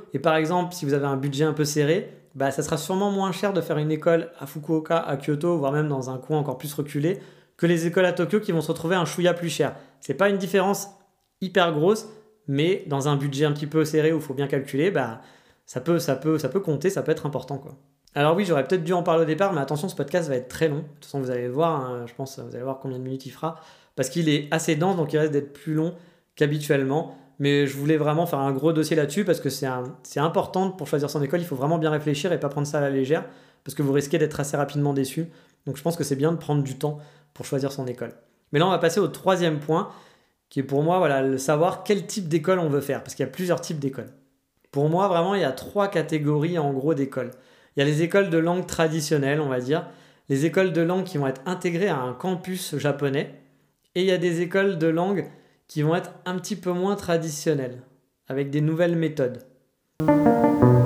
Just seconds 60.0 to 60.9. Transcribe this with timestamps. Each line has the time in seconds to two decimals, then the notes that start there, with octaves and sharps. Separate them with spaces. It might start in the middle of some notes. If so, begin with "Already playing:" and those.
Already playing: D#3
60.08 D4
60.26 A#3
60.44 D4
60.62 B2